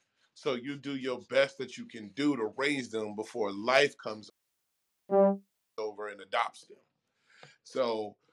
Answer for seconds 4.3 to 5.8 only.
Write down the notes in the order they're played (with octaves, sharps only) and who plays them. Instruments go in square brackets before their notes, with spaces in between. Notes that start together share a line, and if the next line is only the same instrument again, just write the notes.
[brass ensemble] G3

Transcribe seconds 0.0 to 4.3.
So you do your best that you can do to raise them before life comes